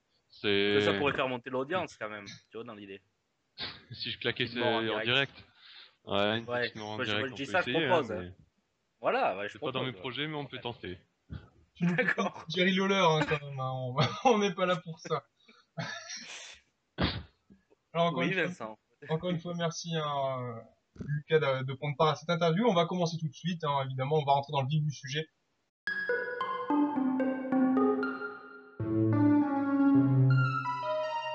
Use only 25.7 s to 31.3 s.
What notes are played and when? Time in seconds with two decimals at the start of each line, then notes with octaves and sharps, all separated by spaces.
25.87 G#6
26.09 B4
26.41 C6
26.70 D4
26.96 C4
27.20 C5
27.52 C4
27.77 G#4
28.03 F6
28.80 A2
29.12 D4
29.41 C#4
29.56 C#4
29.79 C#4
29.95 C3
30.30 F6
30.45 E6
30.65 B5
30.83 D#5
31.03 A#5